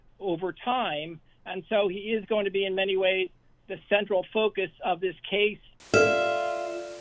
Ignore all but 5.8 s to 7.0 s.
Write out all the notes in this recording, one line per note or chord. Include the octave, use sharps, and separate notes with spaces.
F4 A4 D5 E5 F6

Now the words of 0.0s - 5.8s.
over time. And so he is going to be, in many ways, the central focus of this case.